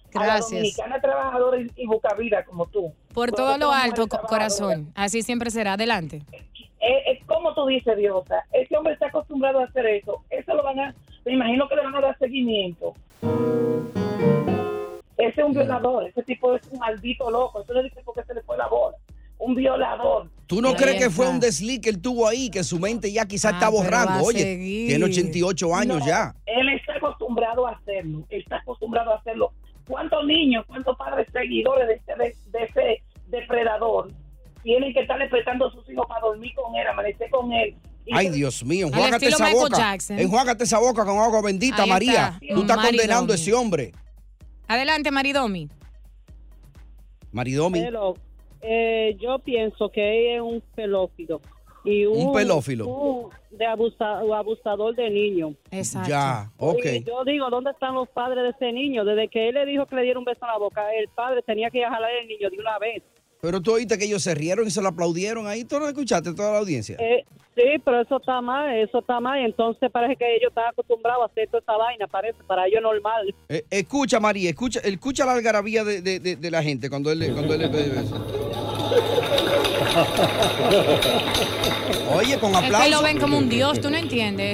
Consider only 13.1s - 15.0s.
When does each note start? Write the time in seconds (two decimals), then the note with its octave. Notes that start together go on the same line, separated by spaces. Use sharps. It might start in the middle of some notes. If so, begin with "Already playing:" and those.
13.22 B2 D#3 A#3
13.95 B2 G#3
14.19 D3 F3 G3 A3 G4 A#4
14.47 F4 G#4 C5 F5 F#5